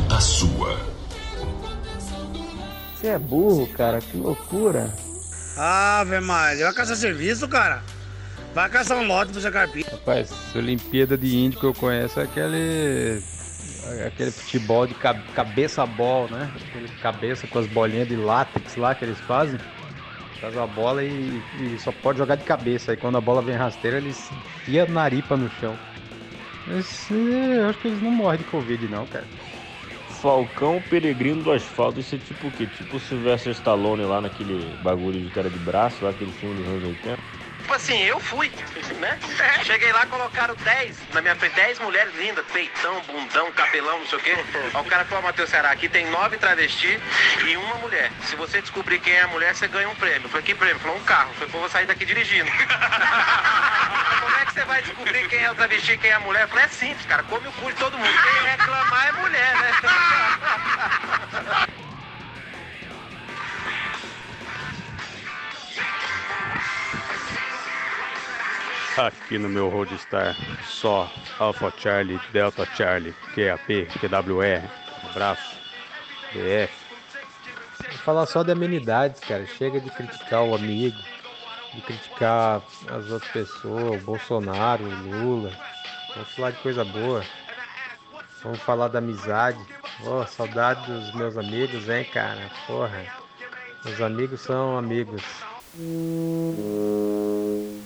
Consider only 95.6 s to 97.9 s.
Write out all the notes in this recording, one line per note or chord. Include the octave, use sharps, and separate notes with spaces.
E3
G#2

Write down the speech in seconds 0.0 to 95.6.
da sua. Você é burro, cara, que loucura. Ave Maria, vai caçar serviço, cara? Vai caçar um lote pro Zé Carpinho. Rapaz, Olimpíada de Índio que eu conheço é aquele. aquele futebol de ca- cabeça a bola, né? Aquele cabeça com as bolinhas de látex lá que eles fazem. Faz a bola e, e só pode jogar de cabeça. Aí quando a bola vem rasteira, eles enfia a naripa no chão. É, eu acho que eles não morrem de Covid não, cara. Falcão Peregrino do Asfalto, isso é tipo o quê? Tipo o Sylvester Stallone lá naquele bagulho de cara de braço, lá aquele filme dos anos 80. Tipo assim, eu fui, né? Cheguei lá, colocaram 10 na minha frente, 10 mulheres lindas, peitão, bundão, cabelão, não sei o quê. Aí o cara falou, Matheus Ceará, aqui tem nove travestis e uma mulher. Se você descobrir quem é a mulher, você ganha um prêmio. Eu falei, que prêmio? Falou, um carro. Eu falei, pô, vou sair daqui dirigindo. Como é que você vai descobrir quem é o travesti e quem é a mulher? Eu falei, é simples, cara, come o cu de todo mundo. Quem reclamar é mulher, né? Aqui no meu Roadstar, só Alpha Charlie, Delta Charlie, QAP, QWR, abraço, BF. Vou falar só de amenidades, cara. Chega de criticar o amigo, de criticar as outras pessoas, o Bolsonaro, o Lula. Vamos falar de coisa boa. Vamos falar da amizade. Oh, saudade dos meus amigos, hein, cara? Porra. Meus amigos são amigos.